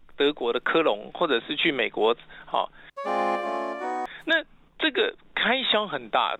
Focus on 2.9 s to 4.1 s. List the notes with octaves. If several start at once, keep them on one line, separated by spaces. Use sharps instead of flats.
C#5
G#3 C4 F4 D5
A3 C#4 F4
B3 D#4 F#4